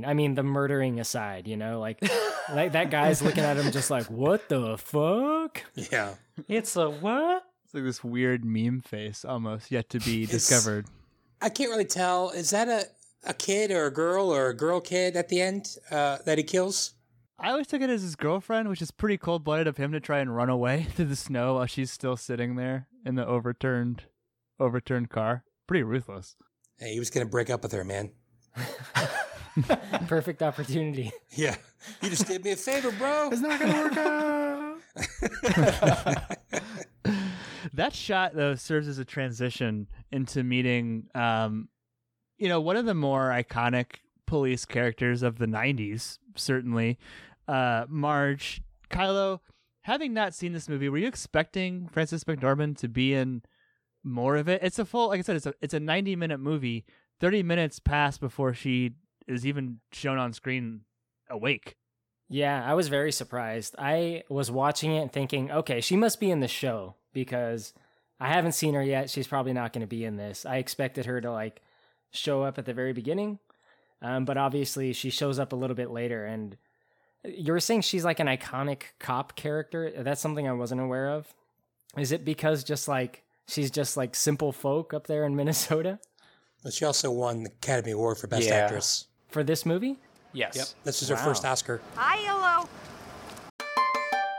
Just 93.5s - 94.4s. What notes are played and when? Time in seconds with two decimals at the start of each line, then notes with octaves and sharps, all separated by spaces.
93.60 D5
93.77 C6
93.94 D5
94.12 G5